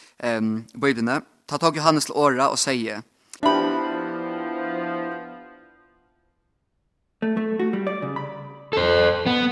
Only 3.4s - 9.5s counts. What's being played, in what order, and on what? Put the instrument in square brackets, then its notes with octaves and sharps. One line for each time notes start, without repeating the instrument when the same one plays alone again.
[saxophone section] F3 [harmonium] B3 E4 [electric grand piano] D4 G4 [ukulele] E5 B5
[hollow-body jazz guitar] A3
A3
F#4
G3
D5
C#3
B5
[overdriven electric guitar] A4 C5
B3